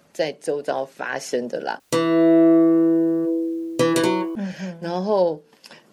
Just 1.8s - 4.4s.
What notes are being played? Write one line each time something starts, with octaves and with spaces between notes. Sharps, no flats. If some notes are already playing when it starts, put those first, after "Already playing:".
E3
E3
E3
F#3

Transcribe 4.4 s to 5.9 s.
嗯然后